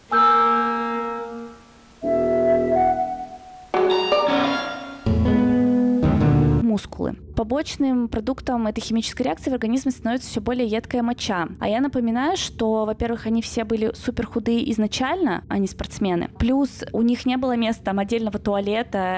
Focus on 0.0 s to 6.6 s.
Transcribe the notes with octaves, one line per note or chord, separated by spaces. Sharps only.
A#3 G#5 E6 G6
E1 E5
F#5
F#3 G#3
A#5
D5
B3 C#4
F5
E2 A2
G#3 B3
C#2 F#2 D#3
D2 A#2 D3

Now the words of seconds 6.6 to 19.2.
мускулы. Побочным продуктом этой химической реакции в организме становится все более едкая моча. А я напоминаю, что, во-первых, они все были супер худые изначально, они спортсмены. Плюс у них не было места там отдельного туалета,